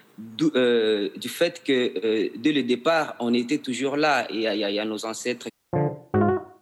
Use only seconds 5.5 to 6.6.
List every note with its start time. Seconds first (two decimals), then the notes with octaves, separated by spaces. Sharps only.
5.73 D3 F3
6.14 G#2 F#4
6.21 F4
6.29 F#4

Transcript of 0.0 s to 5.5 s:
du, du fait que dès le départ, on était toujours là il y, a nos ancêtres